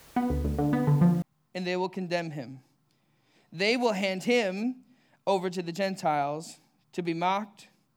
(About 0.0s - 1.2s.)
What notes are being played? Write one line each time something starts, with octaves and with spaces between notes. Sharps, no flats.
B3
D2
D2
D3
B3
D3
F3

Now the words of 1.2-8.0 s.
and they will condemn him. They will hand him over to the Gentiles to be mocked,